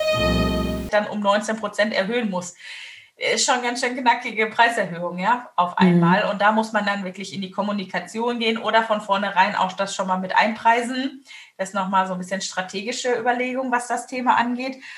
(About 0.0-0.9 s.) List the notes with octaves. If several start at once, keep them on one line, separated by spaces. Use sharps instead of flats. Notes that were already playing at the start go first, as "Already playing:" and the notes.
Already playing: D#5
C2 A#2 F3 A3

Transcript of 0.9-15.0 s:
dann um 19 Prozent erhöhen muss. Ist schon ganz schön knackige Preiserhöhung, ja, auf mhm. einmal. Mhm. Und da muss man dann wirklich in die Kommunikation gehen oder von vornherein auch das schon mal mit einpreisen. Das ist nochmal so ein bisschen strategische Überlegung, was das Thema angeht.